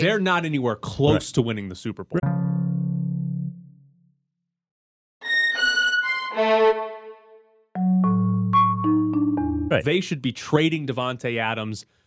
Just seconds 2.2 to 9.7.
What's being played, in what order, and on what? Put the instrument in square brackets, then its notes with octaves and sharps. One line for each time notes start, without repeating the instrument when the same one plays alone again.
[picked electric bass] C#3 F3
[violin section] A#6
F#6
C6
A3
[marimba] F#3
A2
C#6
D#4
D4
E2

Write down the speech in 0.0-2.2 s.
They're not anywhere close to winning the Super Bowl.